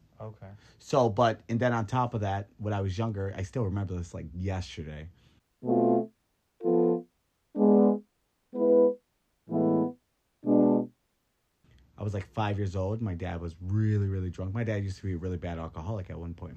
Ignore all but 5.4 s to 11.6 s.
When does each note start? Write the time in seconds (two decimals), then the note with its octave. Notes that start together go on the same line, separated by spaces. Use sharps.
5.63 B2 A3 C4 F4
6.61 F3 B3 F4 A4
7.56 G#3 B3 D4
8.53 G#3 B3 E4 B4
9.50 A2 E3 G#3 B3 E4
10.46 B2 G#3 B3 D4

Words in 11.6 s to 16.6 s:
I was like five years old. My dad was really, really drunk. My dad used to be a really bad alcoholic at one point.